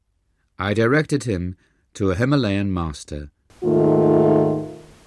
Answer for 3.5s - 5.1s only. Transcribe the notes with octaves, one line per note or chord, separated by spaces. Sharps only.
D#2 G#2 D#3 A3 F4